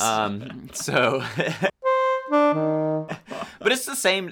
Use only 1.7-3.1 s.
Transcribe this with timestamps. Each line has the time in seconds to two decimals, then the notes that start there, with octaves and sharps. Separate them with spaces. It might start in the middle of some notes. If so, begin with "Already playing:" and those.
1.85 C5
2.30 D4
2.54 D#3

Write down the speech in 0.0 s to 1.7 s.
Um, so,